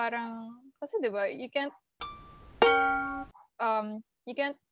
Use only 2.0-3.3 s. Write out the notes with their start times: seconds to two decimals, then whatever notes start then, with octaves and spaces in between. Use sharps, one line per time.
2.01 D6
2.62 C#4 A#4 G5 C#6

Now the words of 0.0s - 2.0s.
Parang, kasi di ba, you can't,